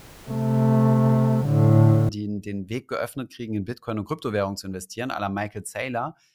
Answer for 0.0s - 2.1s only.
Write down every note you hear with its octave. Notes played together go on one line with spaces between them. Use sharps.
C3 A3
A2 D3